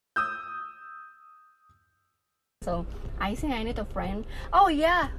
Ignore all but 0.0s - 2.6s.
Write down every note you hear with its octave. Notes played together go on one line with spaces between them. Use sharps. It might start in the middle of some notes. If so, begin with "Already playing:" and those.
D#6 E6 G6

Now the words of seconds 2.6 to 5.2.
So, I think I need a friend. Oh ya, yeah.